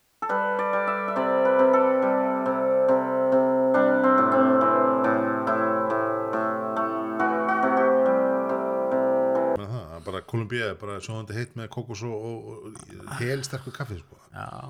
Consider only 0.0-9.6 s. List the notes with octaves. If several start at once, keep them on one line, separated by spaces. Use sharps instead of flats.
A4
G3 B4
D5
G3
E5
E5
C3 D5
B4
C3
A4
G3
C3
C3
C3
G3 D4
C4
A2
C4
E3
A2
A2 E4
A2
A2
A3
E3 F#4
F#4
C3
G4
G3
C3
C3
E3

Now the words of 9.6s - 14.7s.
með það, bara Kolumbía er bara sjóðandi heitt með kokos og, og, og helsterku kaffi sko. Já,